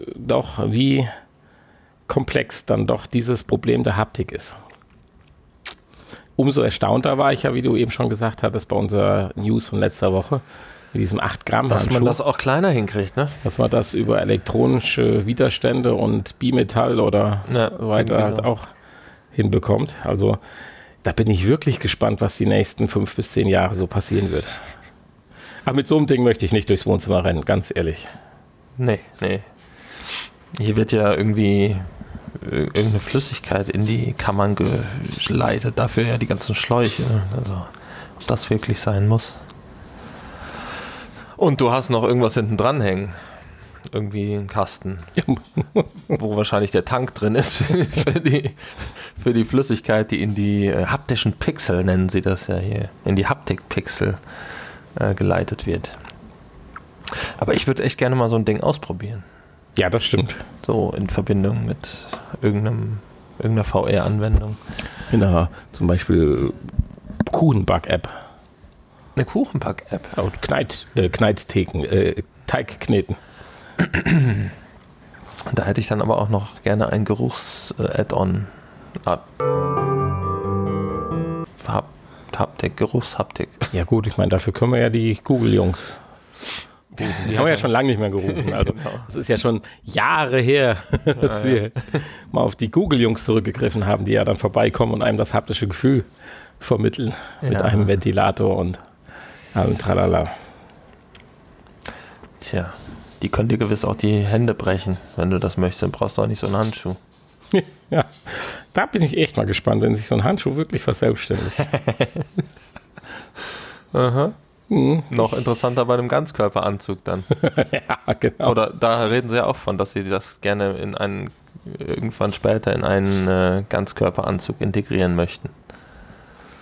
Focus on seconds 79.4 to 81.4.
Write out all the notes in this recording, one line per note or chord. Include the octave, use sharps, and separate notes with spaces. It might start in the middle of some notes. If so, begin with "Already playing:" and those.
Already playing: C#3 G4 A4 B4 D5
F2
C#3 G4
F#2
D#3
G2
D#3
D#2
E3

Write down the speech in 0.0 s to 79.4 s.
doch, wie komplex dann doch dieses Problem der Haptik ist. Umso erstaunter war ich ja, wie du eben schon gesagt hattest, bei unserer News von letzter Woche, mit diesem 8 Gramm Dass man das auch kleiner hinkriegt, ne? Dass man das über elektronische Widerstände und Bimetall oder ja, so weiter halt so. auch hinbekommt. Also da bin ich wirklich gespannt, was die nächsten fünf bis zehn Jahre so passieren wird. Aber mit so einem Ding möchte ich nicht durchs Wohnzimmer rennen, ganz ehrlich. Nee, nee. Hier wird ja irgendwie irgendeine Flüssigkeit in die Kammern geleitet, dafür ja die ganzen Schläuche. Also, ob das wirklich sein muss. Und du hast noch irgendwas hinten dran hängen. Irgendwie ein Kasten. wo wahrscheinlich der Tank drin ist für die, für die Flüssigkeit, die in die äh, haptischen Pixel, nennen sie das ja hier, in die Haptikpixel äh, geleitet wird. Aber ich würde echt gerne mal so ein Ding ausprobieren. Ja, das stimmt. So in Verbindung mit irgendeinem, irgendeiner VR-Anwendung. Genau, zum Beispiel Kuchenback-App. Eine Kuchenback-App? Und Kneit, äh, Kneittheken, äh, Teigkneten. Da hätte ich dann aber auch noch gerne ein Geruchs-Add-on.